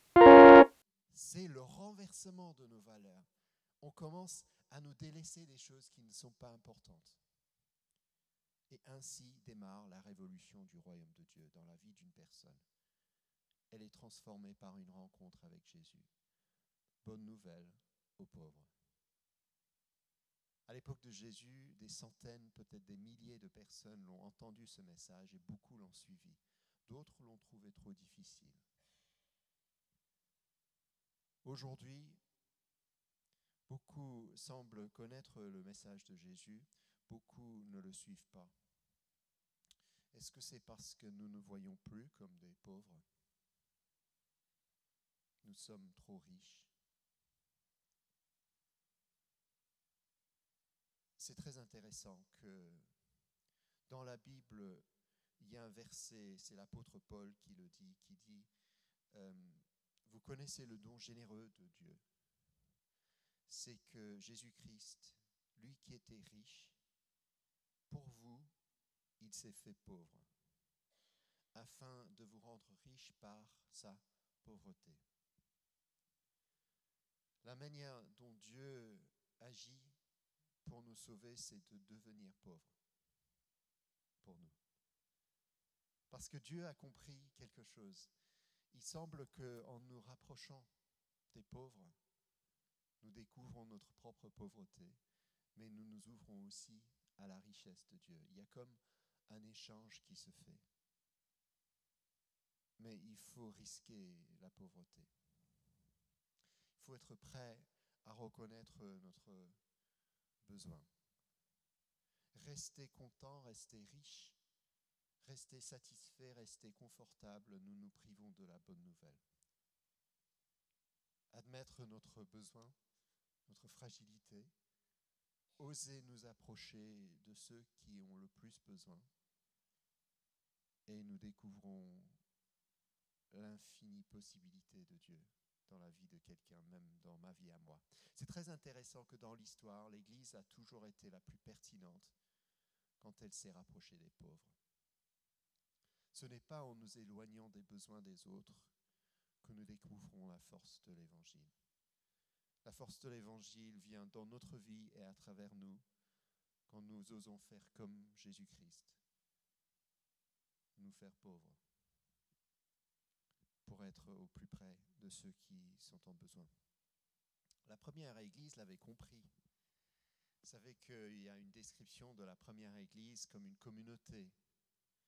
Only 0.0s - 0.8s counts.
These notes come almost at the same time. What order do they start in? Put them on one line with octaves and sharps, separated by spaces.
F4 A#4 C#4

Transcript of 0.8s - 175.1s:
c'est le renversement de nos valeurs. On commence à nous délaisser des choses qui ne sont pas importantes. Et ainsi démarre la révolution du royaume de Dieu dans la vie d'une personne. Elle est transformée par une rencontre avec Jésus. Bonne nouvelle aux pauvres. À l'époque de Jésus, des centaines, peut-être des milliers de personnes l'ont entendu ce message et beaucoup l'ont suivi. D'autres l'ont trouvé trop difficile. Aujourd'hui, beaucoup semblent connaître le message de Jésus, beaucoup ne le suivent pas. Est-ce que c'est parce que nous ne voyons plus comme des pauvres? Nous sommes trop riches. C'est très intéressant que dans la Bible, il y a un verset, c'est l'apôtre Paul qui le dit, qui dit, euh, vous connaissez le don généreux de Dieu. C'est que Jésus-Christ, lui qui était riche, il s'est fait pauvre, afin de vous rendre riche par sa pauvreté. La manière dont Dieu agit pour nous sauver, c'est de devenir pauvre pour nous. Parce que Dieu a compris quelque chose. Il semble qu'en nous rapprochant des pauvres, nous découvrons notre propre pauvreté, mais nous nous ouvrons aussi à la richesse de Dieu. Il y a comme un échange qui se fait. Mais il faut risquer la pauvreté. Il faut être prêt à reconnaître notre besoin. Rester content, rester riche, rester satisfait, rester confortable, nous nous privons de la bonne nouvelle. Admettre notre besoin, notre fragilité, oser nous approcher de ceux qui ont le plus besoin, et nous découvrons l'infinie possibilité de Dieu dans la vie de quelqu'un, même dans ma vie à moi. C'est très intéressant que dans l'histoire, l'Église a toujours été la plus pertinente quand elle s'est rapprochée des pauvres. Ce n'est pas en nous éloignant des besoins des autres que nous découvrons la force de l'Évangile. La force de l'Évangile vient dans notre vie et à travers nous quand nous osons faire comme Jésus-Christ, nous faire pauvres pour être au plus près de ceux qui sont en besoin. La première Église l'avait compris. Vous savez qu'il y a une description de la première Église comme une communauté.